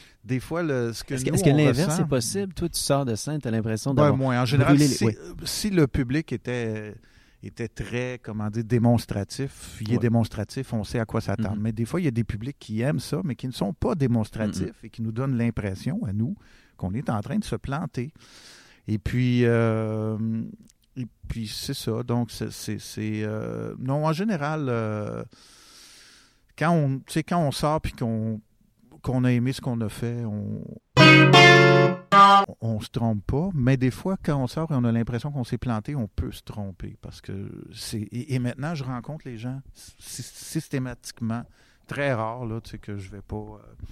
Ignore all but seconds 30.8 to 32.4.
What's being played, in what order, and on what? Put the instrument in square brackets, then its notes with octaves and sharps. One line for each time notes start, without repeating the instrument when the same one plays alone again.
[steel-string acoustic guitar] C#3 F#3 [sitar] D#4 B4
[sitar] C#4 F4 A4
G3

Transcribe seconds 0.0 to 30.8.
des fois, le, ce que Est-ce que, l'inverse est possible? Toi, tu sors de scène, tu as l'impression ben, moi, en général, si, le public était était très, comment dire, démonstratif. Il est démonstratif, on sait à quoi s'attendre. Mm-hmm. Mais des fois, il y a des publics qui aiment ça, mais qui ne sont pas démonstratifs mm-hmm. et qui nous donnent l'impression, à nous, qu'on est en train de se planter. Et puis, euh, et puis c'est ça. Donc, c'est. Euh, non, en général, euh, quand, on, quand on sort puis qu'on qu'on a aimé ce qu'on a fait, on,